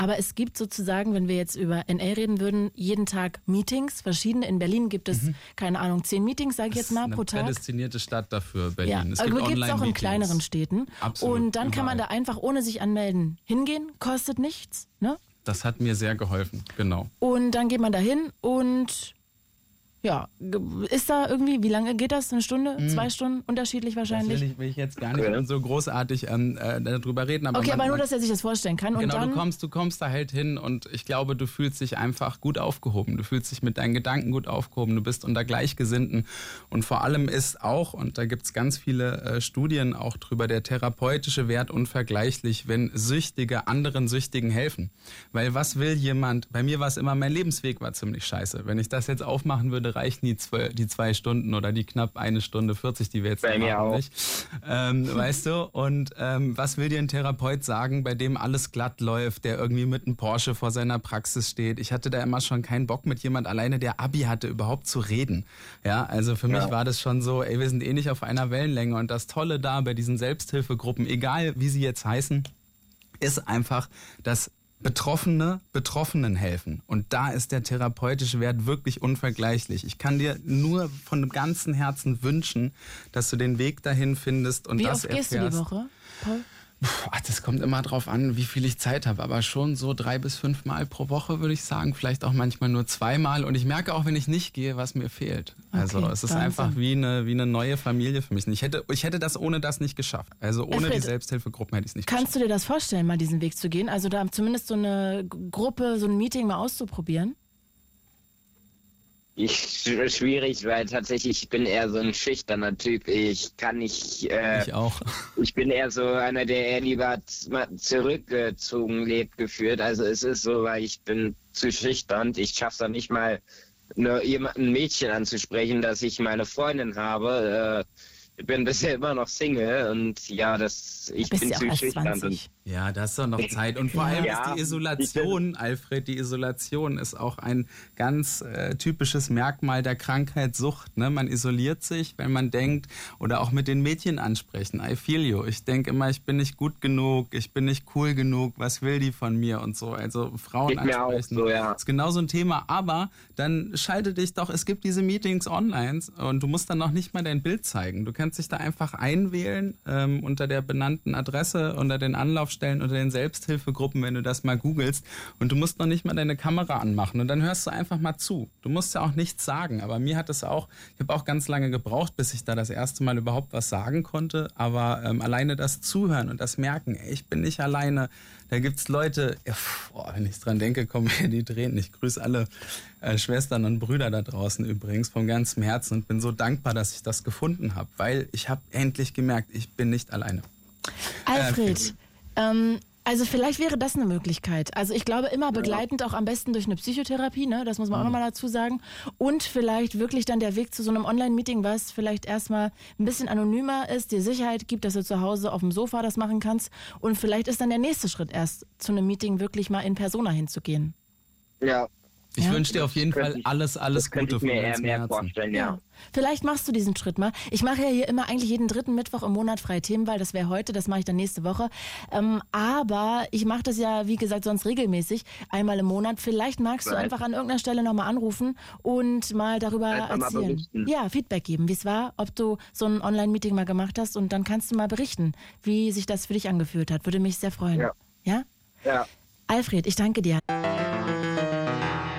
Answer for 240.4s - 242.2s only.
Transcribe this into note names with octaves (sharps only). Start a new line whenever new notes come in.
E3 G5
G2 E5
F3 E5
A2
E3
E3
D#3 D#5
D#3
B2
E2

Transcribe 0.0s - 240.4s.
Aber es gibt sozusagen, wenn wir jetzt über NA reden würden, jeden Tag Meetings, verschiedene. In Berlin gibt es, mhm. keine Ahnung, zehn Meetings, sage ich jetzt mal, pro Tag. Eine prädestinierte Stadt dafür, Berlin. Ja, es gibt, gibt es auch in kleineren Städten. Absolut, und dann überall. kann man da einfach, ohne sich anmelden, hingehen, kostet nichts. Ne? Das hat mir sehr geholfen, genau. Und dann geht man da hin und ja, ist da irgendwie, wie lange geht das? Eine Stunde? Mhm. Zwei Stunden? Unterschiedlich wahrscheinlich? Das will ich, will ich jetzt gar nicht so großartig ähm, äh, darüber reden. Aber okay, man, aber nur, dass er sich das vorstellen kann. Genau, dann du kommst, du kommst da halt hin und ich glaube, du fühlst dich einfach gut aufgehoben. Du fühlst dich mit deinen Gedanken gut aufgehoben. Du bist unter Gleichgesinnten. Und vor allem ist auch, und da gibt's ganz viele äh, Studien auch drüber, der therapeutische Wert unvergleichlich, wenn Süchtige anderen Süchtigen helfen. Weil was will jemand, bei mir war es immer, mein Lebensweg war ziemlich scheiße. Wenn ich das jetzt aufmachen würde, reichen die zwei, die zwei Stunden oder die knapp eine Stunde 40, die wir jetzt bei mir haben, auch. nicht. Ähm, weißt du? Und ähm, was will dir ein Therapeut sagen, bei dem alles glatt läuft, der irgendwie mit einem Porsche vor seiner Praxis steht? Ich hatte da immer schon keinen Bock mit jemand alleine, der Abi hatte, überhaupt zu reden. Ja, also für mich ja. war das schon so, ey, wir sind eh nicht auf einer Wellenlänge. Und das Tolle da bei diesen Selbsthilfegruppen, egal wie sie jetzt heißen, ist einfach, dass Betroffene Betroffenen helfen. Und da ist der therapeutische Wert wirklich unvergleichlich. Ich kann dir nur von ganzem Herzen wünschen, dass du den Weg dahin findest und Wie das oft erfährst. gehst du die Woche, Paul? Ach, das kommt immer drauf an, wie viel ich Zeit habe, aber schon so drei bis fünf Mal pro Woche würde ich sagen, vielleicht auch manchmal nur zweimal. Und ich merke auch, wenn ich nicht gehe, was mir fehlt. Also okay, es ist Wahnsinn. einfach wie eine wie eine neue Familie für mich. Ich hätte ich hätte das ohne das nicht geschafft. Also ohne Alfred, die Selbsthilfegruppen hätte ich es nicht kannst geschafft. Kannst du dir das vorstellen, mal diesen Weg zu gehen? Also da zumindest so eine Gruppe, so ein Meeting mal auszuprobieren? Ich schwierig, weil tatsächlich ich bin eher so ein schüchterner Typ. Ich kann nicht. Äh, ich auch. Ich bin eher so einer, der eher lieber zurückgezogen lebt, geführt. Also es ist so, weil ich bin zu schüchtern. Ich schaff's dann nicht mal, nur jemand, ein Mädchen anzusprechen, dass ich meine Freundin habe. Äh, ich bin bisher immer noch Single und ja, das ich bin zu schüchtern. Ja, das ist doch noch Zeit. Und vor allem ja, ist die Isolation, Alfred, die Isolation ist auch ein ganz äh, typisches Merkmal der Krankheitssucht. Ne? Man isoliert sich, wenn man denkt, oder auch mit den Mädchen ansprechen, I feel you. Ich denke immer, ich bin nicht gut genug, ich bin nicht cool genug, was will die von mir und so. Also Frauen Geht ansprechen. So, ja. ist genau so ein Thema. Aber dann schalte dich doch, es gibt diese Meetings online und du musst dann noch nicht mal dein Bild zeigen. Du kannst dich da einfach einwählen ähm, unter der benannten Adresse, unter den Anlauf Anlaufstellen oder den Selbsthilfegruppen, wenn du das mal googelst. Und du musst noch nicht mal deine Kamera anmachen und dann hörst du einfach mal zu. Du musst ja auch nichts sagen. Aber mir hat es auch, ich habe auch ganz lange gebraucht, bis ich da das erste Mal überhaupt was sagen konnte. Aber ähm, alleine das Zuhören und das Merken, ey, ich bin nicht alleine. Da gibt's Leute, ja, boah, wenn ich dran denke, kommen mir die Tränen. Ich grüße alle äh, Schwestern und Brüder da draußen übrigens vom ganzen Herzen und bin so dankbar, dass ich das gefunden habe, weil ich habe endlich gemerkt, ich bin nicht alleine. Alfred, äh, ähm, also vielleicht wäre das eine Möglichkeit. Also ich glaube immer begleitend auch am besten durch eine Psychotherapie, ne? Das muss man auch mhm. nochmal dazu sagen. Und vielleicht wirklich dann der Weg zu so einem Online-Meeting, was vielleicht erstmal ein bisschen anonymer ist, dir Sicherheit gibt, dass du zu Hause auf dem Sofa das machen kannst. Und vielleicht ist dann der nächste Schritt erst zu einem Meeting wirklich mal in Persona hinzugehen. Ja, Ich ja? wünsche dir auf jeden Fall alles, alles Gute von mir eher mehr vorstellen, ja. ja. Vielleicht machst du diesen Schritt mal. Ich mache ja hier immer eigentlich jeden dritten Mittwoch im Monat freie Themenwahl. Das wäre heute, das mache ich dann nächste Woche. Ähm, aber ich mache das ja, wie gesagt, sonst regelmäßig, einmal im Monat. Vielleicht magst right. du einfach an irgendeiner Stelle nochmal anrufen und mal darüber erzählen. Ja, Feedback geben, wie es war, ob du so ein Online-Meeting mal gemacht hast und dann kannst du mal berichten, wie sich das für dich angefühlt hat. Würde mich sehr freuen. Ja? Ja. ja. Alfred, ich danke dir.